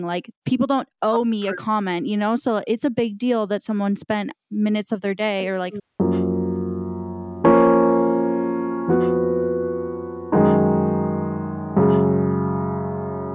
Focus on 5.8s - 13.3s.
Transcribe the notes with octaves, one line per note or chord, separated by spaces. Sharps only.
F#2 F3 A#3
F3 A#3 C#4
F2 F3 B3 F#4 B4
F#2 D#3 G#3 D#4
F#2 C#3 G#3